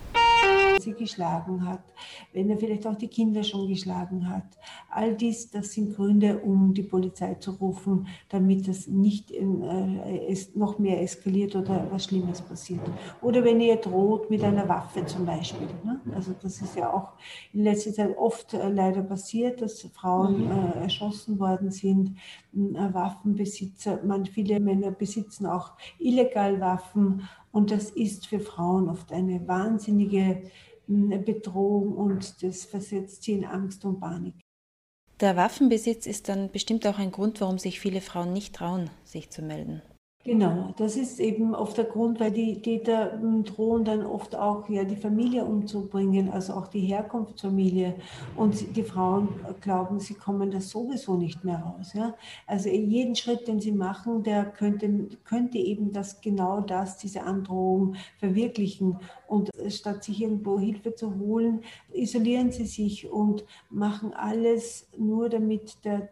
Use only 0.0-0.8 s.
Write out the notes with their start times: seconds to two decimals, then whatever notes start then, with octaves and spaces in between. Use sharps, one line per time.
0.15 A#4
0.43 G4